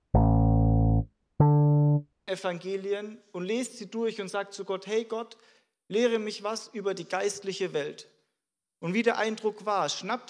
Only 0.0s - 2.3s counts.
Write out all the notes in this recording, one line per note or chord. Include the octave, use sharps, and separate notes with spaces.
A1
D3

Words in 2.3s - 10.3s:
Evangelien und lest sie durch und sagt zu Gott, hey Gott, lehre mich was über die geistliche Welt. Und wie der Eindruck war, schnappt